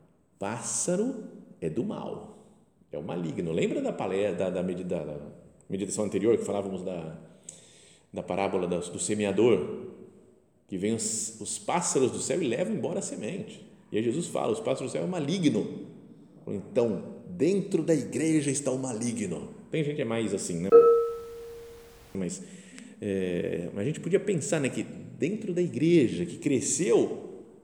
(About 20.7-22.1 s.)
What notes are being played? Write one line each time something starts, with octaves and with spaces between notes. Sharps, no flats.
A#4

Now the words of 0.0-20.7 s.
pássaro é do mal, é o maligno. Lembra da, palestra, da, da, da meditação anterior que falávamos da, da parábola do semeador? Que vem os, os pássaros do céu e levam embora a semente. E aí Jesus fala: os pássaros do céu é o maligno. Então, dentro da igreja está o maligno. Tem gente que é mais assim, né?